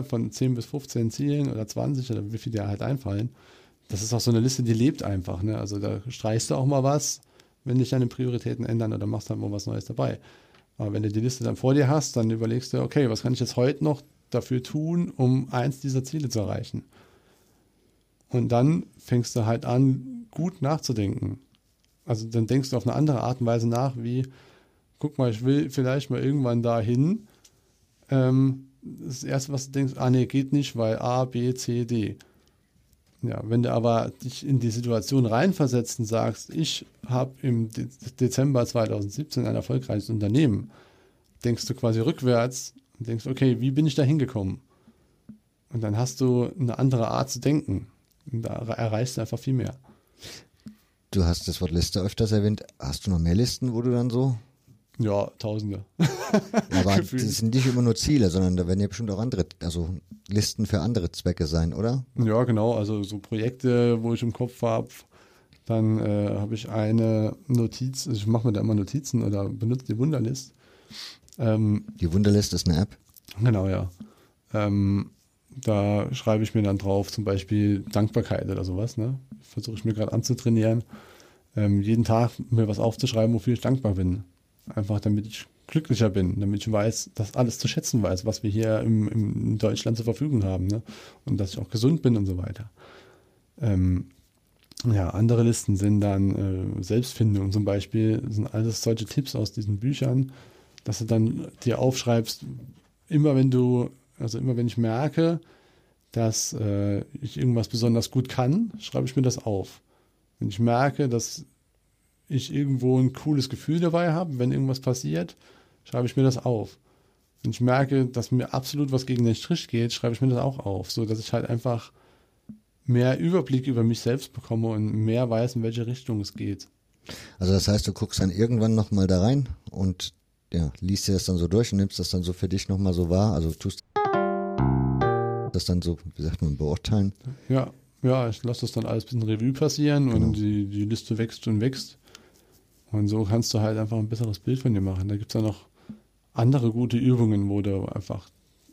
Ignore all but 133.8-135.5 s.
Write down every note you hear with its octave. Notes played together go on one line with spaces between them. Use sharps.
G#4
G4
G3 F4
C2
A#2 G4